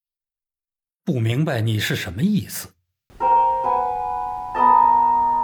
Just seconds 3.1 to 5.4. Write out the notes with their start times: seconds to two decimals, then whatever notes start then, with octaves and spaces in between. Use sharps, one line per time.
3.20 A#4 C5 G5
3.64 B4 F#5 G#5
4.55 B3 A#4 D#5 A5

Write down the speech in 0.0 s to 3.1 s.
不明白你是什么意思？